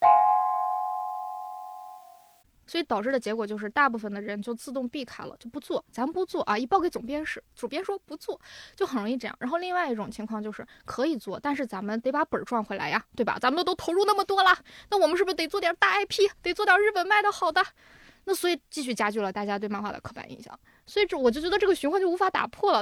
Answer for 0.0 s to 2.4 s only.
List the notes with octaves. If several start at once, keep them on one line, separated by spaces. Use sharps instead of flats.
F5 F#5 G#5 C6